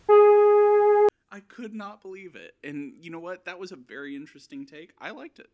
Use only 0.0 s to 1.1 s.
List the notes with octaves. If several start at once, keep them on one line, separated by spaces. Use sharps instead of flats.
G#4